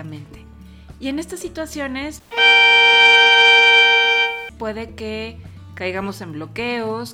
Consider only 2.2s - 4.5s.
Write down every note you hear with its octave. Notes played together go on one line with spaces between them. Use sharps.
A#4 G5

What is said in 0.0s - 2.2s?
mente. Y en estas situaciones